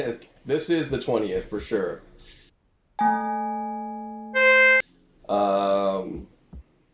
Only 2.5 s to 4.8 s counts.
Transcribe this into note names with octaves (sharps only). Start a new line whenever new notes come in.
A3 G#5
C5